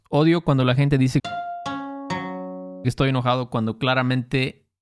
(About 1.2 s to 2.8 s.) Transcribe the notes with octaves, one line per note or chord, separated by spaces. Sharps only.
F5
C#4
F#3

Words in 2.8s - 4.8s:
que estoy enojado cuando claramente